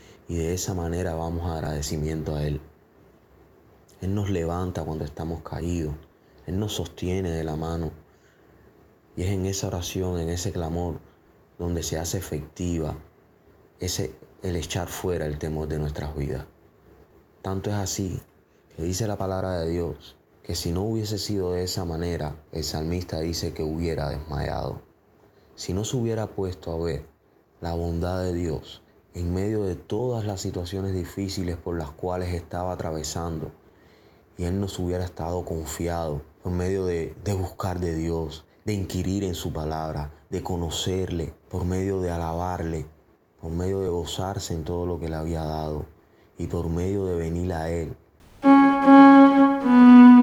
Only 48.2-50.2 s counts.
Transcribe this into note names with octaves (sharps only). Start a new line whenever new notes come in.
C#4
C#4
B3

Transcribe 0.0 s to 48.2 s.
Y de esa manera vamos a agradecimiento a Él. Él nos levanta cuando estamos caídos. Él nos sostiene de la mano. Y es en esa oración, en ese clamor, donde se hace efectiva ese, el echar fuera el temor de nuestras vidas. Tanto es así que dice la palabra de Dios que si no hubiese sido de esa manera, el salmista dice que hubiera desmayado. Si no se hubiera puesto a ver la bondad de Dios en medio de todas las situaciones difíciles por las cuales estaba atravesando, y Él nos hubiera estado confiado por medio de, de buscar de Dios, de inquirir en su palabra, de conocerle, por medio de alabarle, por medio de gozarse en todo lo que le había dado y por medio de venir a Él